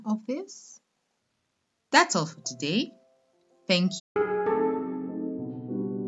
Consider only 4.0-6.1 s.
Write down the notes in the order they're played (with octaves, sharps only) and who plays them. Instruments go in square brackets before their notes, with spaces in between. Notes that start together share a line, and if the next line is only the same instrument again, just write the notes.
[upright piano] F#3 [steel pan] G#4
[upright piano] A3 C4 D#4 [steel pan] A4
[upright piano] F#3
A3 C4 D#4
B2
G3 B3 D4 F#4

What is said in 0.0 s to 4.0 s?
of this? That's all for today. Thank